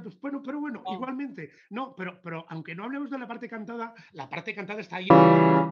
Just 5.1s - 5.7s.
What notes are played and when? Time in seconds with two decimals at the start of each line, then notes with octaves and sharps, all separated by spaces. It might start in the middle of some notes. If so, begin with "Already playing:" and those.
Already playing: C#3 E3 G3 C#4 F4